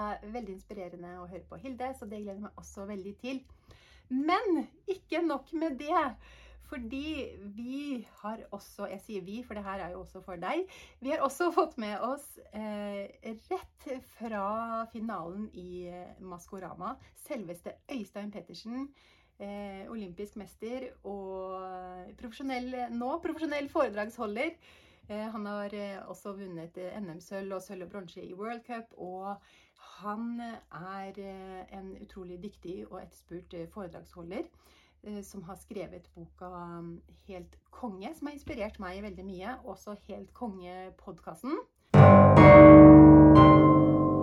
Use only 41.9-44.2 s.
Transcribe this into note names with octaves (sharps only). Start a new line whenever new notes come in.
G1 C3
D2 D#4 C#6 C7
C3 C6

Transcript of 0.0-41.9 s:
veldig inspirerende å høre på Hilde, så det gleder jeg meg også veldig til. Men ikke nok med det. Fordi vi har også Jeg sier vi, for det her er jo også for deg. Vi har også fått med oss eh, rett fra finalen i eh, Maskorama selveste Øystein Pettersen. Eh, olympisk mester og profesjonell, nå profesjonell foredragsholder. Eh, han har eh, også vunnet eh, NM-sølv og sølv og bronse i World Cup. Og han er en utrolig dyktig og etterspurt foredragsholder. Som har skrevet boka um, Helt konge, som har inspirert meg veldig mye. Også Helt konge-podkasten.